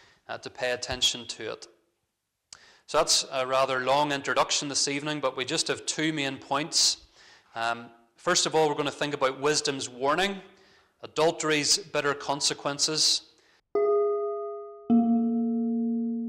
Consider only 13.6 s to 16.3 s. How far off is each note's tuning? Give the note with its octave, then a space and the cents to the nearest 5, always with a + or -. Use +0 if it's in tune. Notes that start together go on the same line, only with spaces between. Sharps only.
G#4 -15 E5 +40
A#3 +0 A4 +0